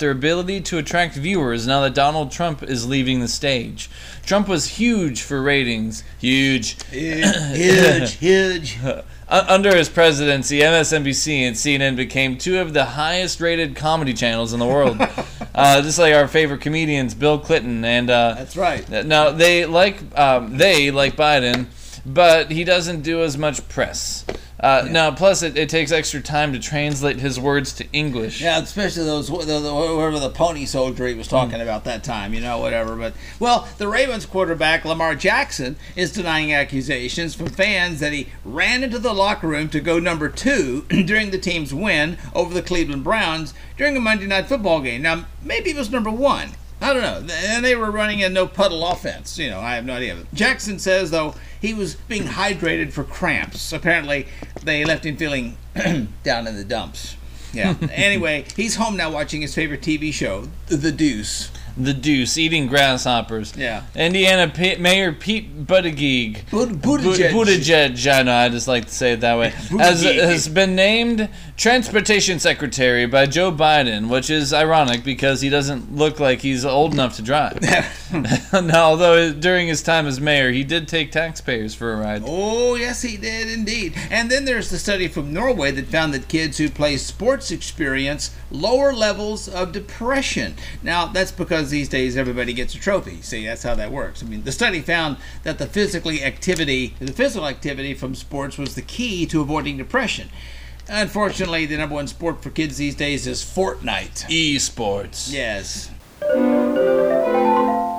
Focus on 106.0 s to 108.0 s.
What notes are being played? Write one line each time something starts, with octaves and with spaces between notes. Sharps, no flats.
D5
B3 D4 F4 C5
D5
F3 C4 G4 C5
C5
D5
E5
A3 C4 F4 B4
G5
A5
C6
F5